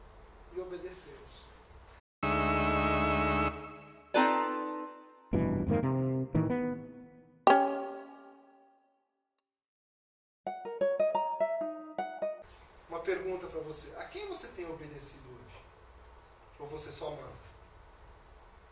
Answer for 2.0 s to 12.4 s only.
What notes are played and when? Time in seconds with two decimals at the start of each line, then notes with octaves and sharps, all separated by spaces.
2.23 D2 G#3 D#4 E5 C#6 E6
4.14 C4 D#4 F4 A4 B4 D5
5.33 F1 G2 B2 E3
5.67 F2 G#2 D#3 A#3
5.83 C3
6.35 A2 D#3 E3
6.50 B3
7.47 C#4 G4
10.47 F#5
10.65 A#4
10.81 C#5
10.99 D#5
11.15 A#5
11.40 E5
11.61 D#4
11.98 F#5
12.22 D#5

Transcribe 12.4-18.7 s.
Uma pergunta para você: a quem você tem obedecido hoje? Ou você só manda?